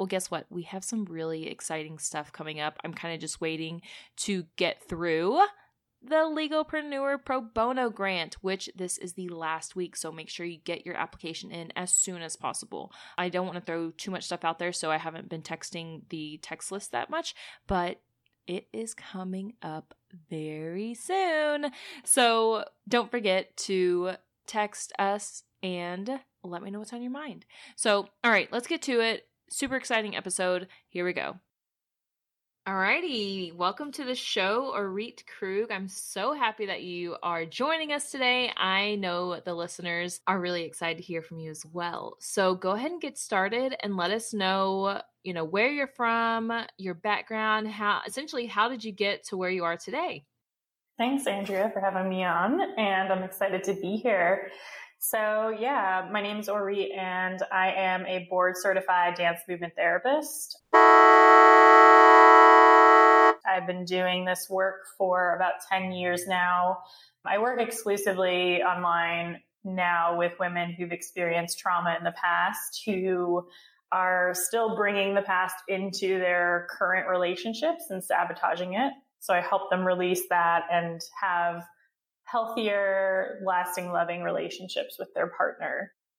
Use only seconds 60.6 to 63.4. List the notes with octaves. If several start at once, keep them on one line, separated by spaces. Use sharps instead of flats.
E4 F#4 A4 D#5 B5